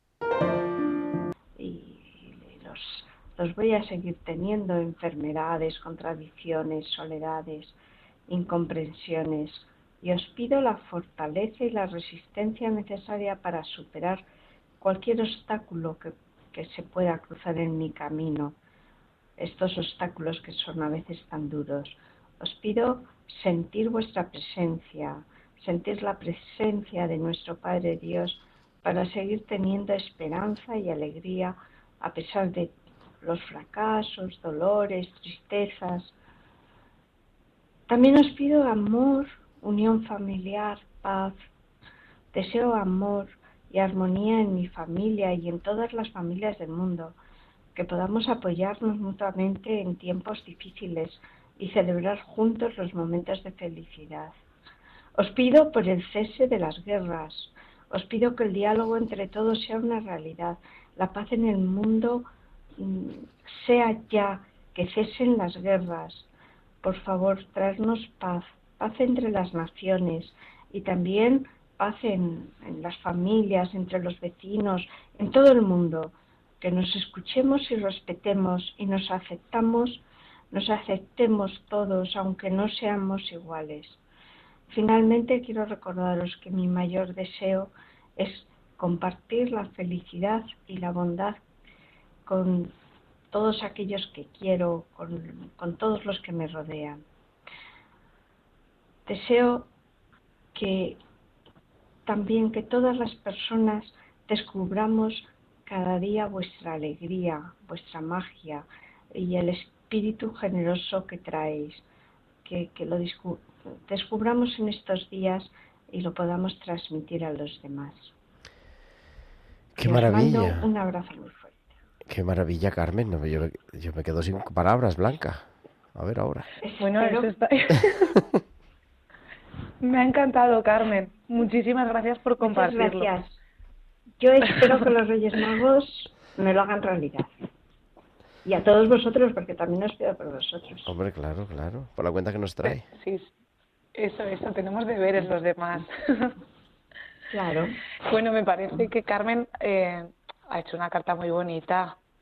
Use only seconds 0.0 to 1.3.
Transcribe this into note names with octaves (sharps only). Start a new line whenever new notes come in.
A#4
C5
F3 D5
D4
F3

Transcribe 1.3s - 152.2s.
y los, los voy a seguir teniendo, enfermedades, contradicciones, soledades, incomprensiones. Y os pido la fortaleza y la resistencia necesaria para superar cualquier obstáculo que, que se pueda cruzar en mi camino, estos obstáculos que son a veces tan duros. Os pido sentir vuestra presencia, sentir la presencia de nuestro Padre Dios para seguir teniendo esperanza y alegría a pesar de los fracasos, dolores, tristezas. También os pido amor, unión familiar, paz. Deseo amor armonía en mi familia y en todas las familias del mundo, que podamos apoyarnos mutuamente en tiempos difíciles y celebrar juntos los momentos de felicidad. Os pido por el cese de las guerras. Os pido que el diálogo entre todos sea una realidad. La paz en el mundo mm, sea ya, que cesen las guerras. Por favor, traernos paz, paz entre las naciones y también paz en, las familias, entre los vecinos, en todo el mundo. Que nos escuchemos y respetemos y nos aceptamos, nos aceptemos todos, aunque no seamos iguales. Finalmente quiero recordaros que mi mayor deseo es compartir la felicidad y la bondad con todos aquellos que quiero, con, todos los que me rodean. Deseo que también que todas las personas descubramos cada día vuestra alegría, vuestra magia y el espíritu generoso que traéis, que, que lo descubramos en estos días y lo podamos transmitir a los demás. Qué maravilla. un abrazo muy fuerte. Qué maravilla, Carmen. Yo, yo, me quedo sin palabras, Blanca. A ver ahora. Bueno, eso está... me ha encantado, Carmen. Muchísimas gracias por compartirlo. Muchas gracias. Yo espero que los Reyes Magos me lo hagan realidad. Y a todos vosotros, porque también os pido por vosotros. Hombre, claro, claro. Por la cuenta que nos trae. Sí, eso, eso. Tenemos deberes los demás. Claro. Bueno, me parece que Carmen eh, ha hecho una carta muy bonita